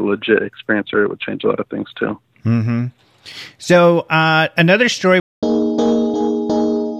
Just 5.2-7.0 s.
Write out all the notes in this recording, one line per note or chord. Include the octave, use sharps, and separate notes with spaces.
A#3 D#4 G#4
A#3 D#4 G#4
A#3 D#4 G#4
A#3 D#4 G#4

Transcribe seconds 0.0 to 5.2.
a legit experiencer, it would change a lot of things too. Mm-hmm. So uh, another story.